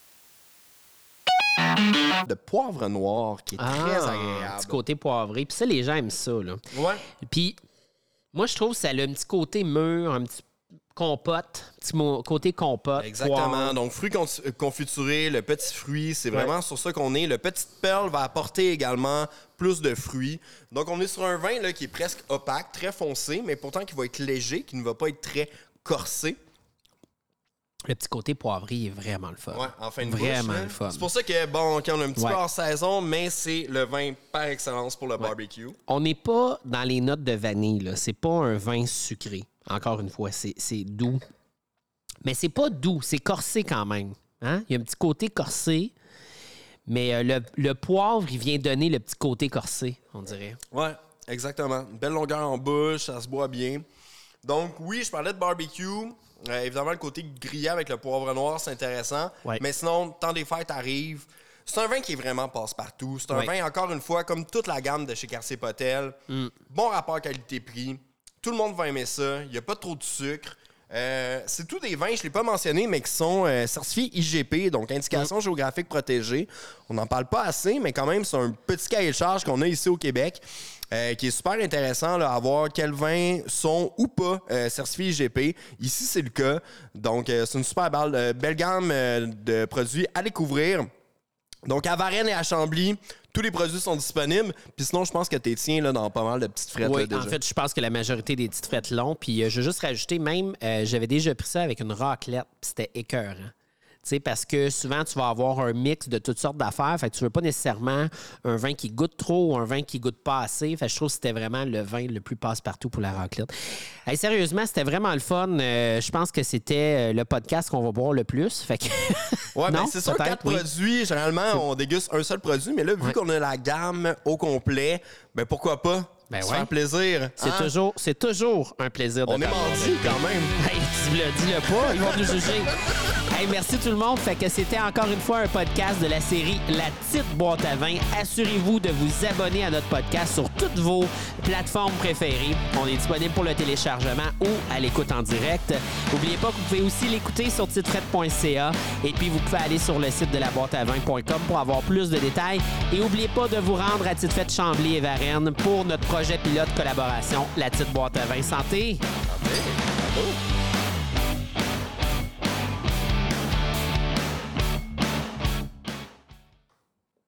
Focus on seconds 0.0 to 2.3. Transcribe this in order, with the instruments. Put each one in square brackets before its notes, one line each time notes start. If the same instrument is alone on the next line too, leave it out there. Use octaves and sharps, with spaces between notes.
[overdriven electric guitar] F#5
G#5
E2
G#3
D3
F#3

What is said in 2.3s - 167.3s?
de poivre noir qui est très Ah, agréable. Petit côté poivré. Puis ça, les gens aiment ça. Là. Ouais. Puis, moi, je trouve que ça a un petit côté mûr, un petit compote, petit côté compote. Exactement. poire. Donc, fruits euh, confiturés, le petit fruit, c'est vraiment sur ça qu'on est. Le petit perle va apporter également plus de fruits. Donc, on est sur un vin là, qui est presque opaque, très foncé, mais pourtant qui va être léger, qui ne va pas être très corsé. Le petit côté poivré est vraiment le fun. Ouais, en fin de Vraiment bouche, là. le fun. C'est pour ça que, bon, OK, on a un petit Ouais. peu hors saison, mais c'est le vin par excellence pour le barbecue. On n'est pas dans les notes de vanille. là. C'est pas un vin sucré. Encore une fois, c'est c'est doux. Mais c'est pas doux, c'est corsé quand même. Hein? Il y a un petit côté corsé. Mais euh, le, le poivre, il vient donner le petit côté corsé, on dirait. Ouais. exactement. Une belle longueur en bouche, ça se boit bien. Donc, oui, je parlais de barbecue. Euh, évidemment, le côté grillé avec le poivre noir, c'est intéressant. Ouais. Mais sinon, temps des fêtes arrive. C'est un vin qui est vraiment passe-partout. C'est un Ouais. vin, encore une fois, comme toute la gamme de chez Cartier Potel. Mm. Bon rapport qualité-prix. Tout le monde va aimer ça. Il n'y a pas trop de sucre. Euh, c'est tous des vins, je ne l'ai pas mentionné, mais qui sont euh, certifiés IGP, donc Indication géographique protégée. On n'en parle pas assez, mais quand même, c'est un petit cahier de charge qu'on a ici au Québec. Euh, qui est super intéressant là, à voir quels vins sont ou pas euh, certifiés IGP. Ici, c'est le cas. Donc, euh, c'est une super belle, belle gamme de produits à découvrir. Donc, à Varennes et à Chambly, tous les produits sont disponibles. Puis sinon, je pense que t'es tiens là, dans pas mal de petites frettes. Oui, là, déjà. en fait, je pense que la majorité des petites frettes longs. Puis euh, je veux juste rajouter, même, euh, j'avais déjà pris ça avec une raclette, puis c'était écœurant. Tu sais, parce que souvent, tu vas avoir un mix de toutes sortes d'affaires. Fait que tu veux pas nécessairement un vin qui goûte trop ou un vin qui goûte pas assez. Fait que je trouve que c'était vraiment le vin le plus passe-partout pour la raclette. Hey, sérieusement, c'était vraiment le fun. Euh, je pense que c'était euh, le podcast qu'on va boire le plus. Fait que... Ouais, ben Non, c'est sûr, quatre oui. produits, généralement, on déguste un seul produit, mais là, vu Ouais. qu'on a la gamme au complet, ben pourquoi pas Ben ouais. faire plaisir. C'est hein? toujours, c'est toujours un plaisir de On est mardi quand même. Hey, dis-le, dis-le pas, ils vont nous juger. Merci tout le monde. Fait que c'était encore une fois un podcast de la série La Petite Boîte à vin. Assurez-vous de vous abonner à notre podcast sur toutes vos plateformes préférées. On est disponible pour le téléchargement ou à l'écoute en direct. N'oubliez pas que vous pouvez aussi l'écouter sur titrette.ca et puis vous pouvez aller sur le site de la boîte à vin.com pour avoir plus de détails. Et n'oubliez pas de vous rendre à Tite Chambly et Varennes pour notre projet pilote collaboration La Petite Boîte à vin. Santé! Bravo.